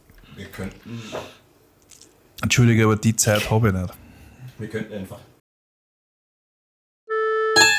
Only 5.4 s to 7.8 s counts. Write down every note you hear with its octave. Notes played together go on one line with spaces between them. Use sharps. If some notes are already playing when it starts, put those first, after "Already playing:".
A4
G#5 A5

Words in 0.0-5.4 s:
Wir könnten, entschuldige, aber die Zeit habe ich nicht. wir könnten einfach